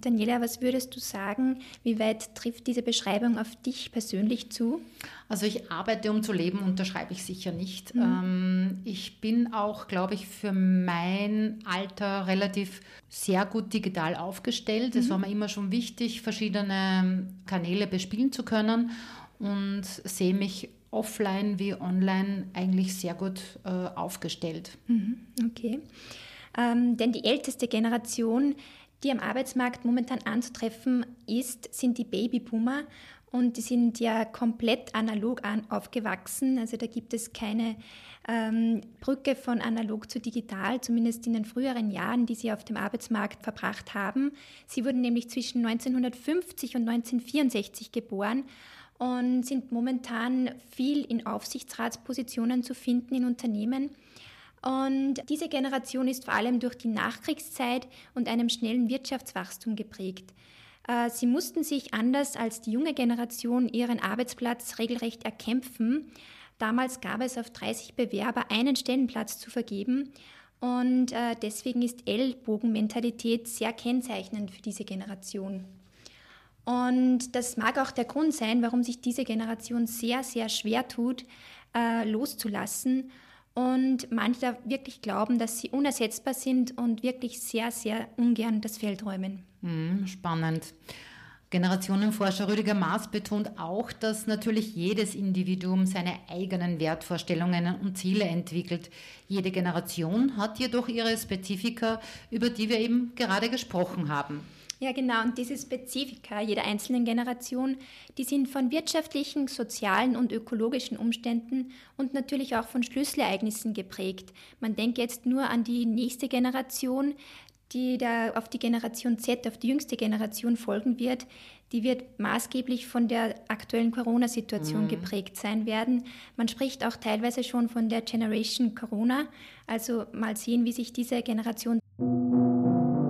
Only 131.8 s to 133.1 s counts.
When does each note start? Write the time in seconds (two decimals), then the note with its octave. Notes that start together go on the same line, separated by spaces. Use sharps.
131.99 B2 B3 F4
132.32 B2 B3 F4
132.63 D3 F3 B3 F4
132.94 D3